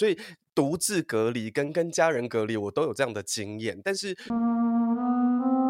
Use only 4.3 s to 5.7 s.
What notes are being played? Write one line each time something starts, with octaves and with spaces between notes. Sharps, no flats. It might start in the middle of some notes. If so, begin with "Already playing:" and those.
Already playing: A#3
B3
C4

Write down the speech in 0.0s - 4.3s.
所以独自隔离跟跟家人隔离，我都有这样的经验。但是